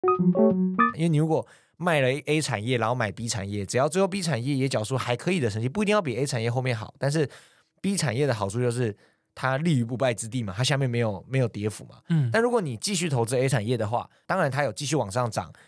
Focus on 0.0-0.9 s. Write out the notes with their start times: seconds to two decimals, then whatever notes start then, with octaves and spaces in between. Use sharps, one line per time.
0.04 F#4 D#6
0.19 F3 F#3
0.35 A3 G4 C#5
0.51 F#3
0.78 A#3 D6 D#6 A6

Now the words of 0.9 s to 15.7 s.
因为你如果 卖了 A 产业，然后买 B 产业，只要最后 B 产业也缴出还可以的成绩，不一定要比 A 产业后面好，但是 B 产业的好处就是。它立于不败之地嘛，它下面没有没有跌幅嘛。嗯，但如果你继续投资 A 产业的话，当然它有继续往上涨